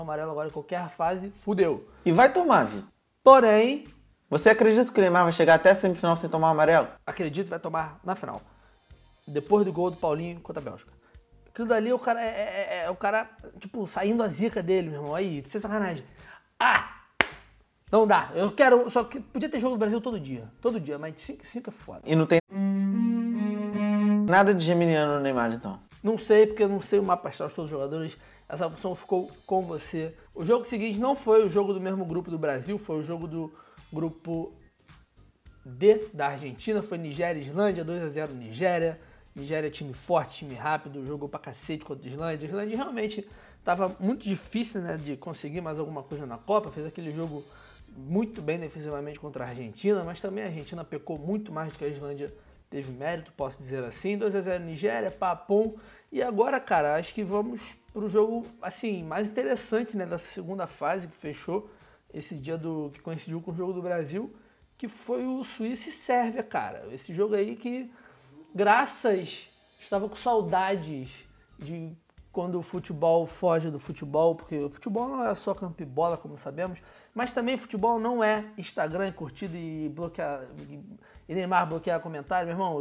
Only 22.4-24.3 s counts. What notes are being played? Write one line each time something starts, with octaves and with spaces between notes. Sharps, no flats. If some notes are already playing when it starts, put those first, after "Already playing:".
G3
A#3
G#3
G#3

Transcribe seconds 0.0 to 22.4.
amarelo agora em qualquer fase, fudeu. E vai tomar, Vitor. Porém, Você acredita que o Neymar vai chegar até a semifinal sem tomar um amarelo? acredito que vai tomar na final. Depois do gol do Paulinho contra a Bélgica. Aquilo dali, o cara é, é- é- é o cara, tipo, saindo a zica dele, meu irmão. Aí, sem sacanagem. Ah! Não dá. Eu quero. Só que podia ter jogo do Brasil todo dia. Todo dia, mas 5 5 é foda. E não tem